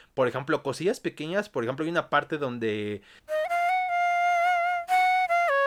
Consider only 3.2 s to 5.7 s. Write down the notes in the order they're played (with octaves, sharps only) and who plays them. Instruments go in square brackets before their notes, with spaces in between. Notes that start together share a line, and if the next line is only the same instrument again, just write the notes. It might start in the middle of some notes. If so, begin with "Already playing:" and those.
[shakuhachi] D#5
F#5
F5
F#5
F5
F#5
F5
C#5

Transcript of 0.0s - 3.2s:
Por ejemplo, cosillas pequeñas, por ejemplo, hay una parte donde,